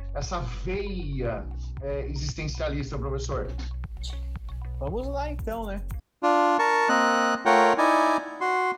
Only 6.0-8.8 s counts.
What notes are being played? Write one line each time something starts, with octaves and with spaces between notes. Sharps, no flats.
D4 F4
A#4 A5 C#6
A#3 C4 D#5 F#6
A3 F4 A#4 C#5 F#5 G5
D#4 E4 D5 G#5
F#4 C6